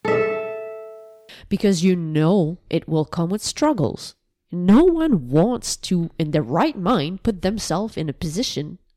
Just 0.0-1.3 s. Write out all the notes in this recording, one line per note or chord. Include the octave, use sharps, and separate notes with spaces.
A4 E5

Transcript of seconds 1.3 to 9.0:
because you know it will come with struggles. no one wants to, in their right mind, put themselves in a position